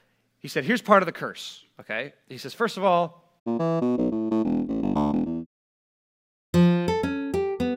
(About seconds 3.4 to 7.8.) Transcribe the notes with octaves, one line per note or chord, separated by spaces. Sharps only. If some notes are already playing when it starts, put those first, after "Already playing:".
A#2
E3
B2
B1
A2
A2
E1
A1
G1
D2
E1
E2
F3
A4
C#4
G4
B3